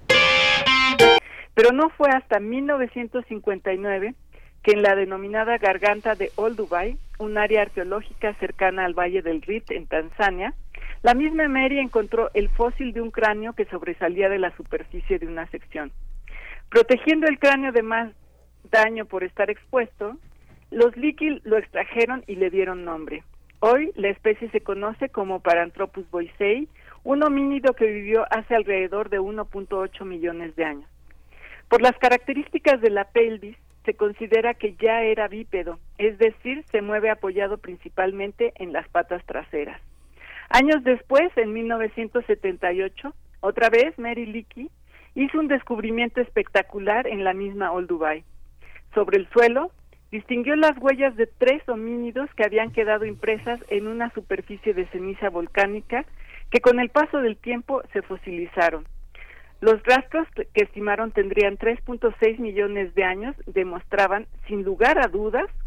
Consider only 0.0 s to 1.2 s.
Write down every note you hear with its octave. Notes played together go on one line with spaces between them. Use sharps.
G#4 C5 D5
C4
F4 G#4 A#4 G5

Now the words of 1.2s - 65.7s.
Pero no fue hasta 1959 que en la denominada Garganta de Olduvai, un área arqueológica cercana al Valle del Rift en Tanzania, la misma Mary encontró el fósil de un cráneo que sobresalía de la superficie de una sección. Protegiendo el cráneo de más daño por estar expuesto, los Leakey lo extrajeron y le dieron nombre. Hoy la especie se conoce como Paranthropus boisei, un homínido que vivió hace alrededor de 1.8 millones de años. Por las características de la pelvis, se considera que ya era bípedo, es decir, se mueve apoyado principalmente en las patas traseras. Años después, en 1978, otra vez Mary Leakey hizo un descubrimiento espectacular en la misma Old Dubai. Sobre el suelo, distinguió las huellas de tres homínidos que habían quedado impresas en una superficie de ceniza volcánica que con el paso del tiempo se fosilizaron. Los rastros que estimaron tendrían 3.6 millones de años demostraban, sin lugar a dudas,